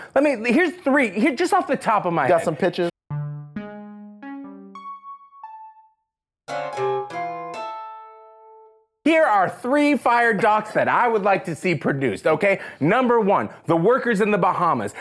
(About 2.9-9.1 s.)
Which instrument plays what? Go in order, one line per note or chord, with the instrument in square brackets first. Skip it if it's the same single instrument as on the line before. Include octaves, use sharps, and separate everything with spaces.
[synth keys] D3
G#3
C#4
G3
C#6
A5
[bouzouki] D3 C4 C#4 F4
C3 A3 G#5
E3 F4
A4 E5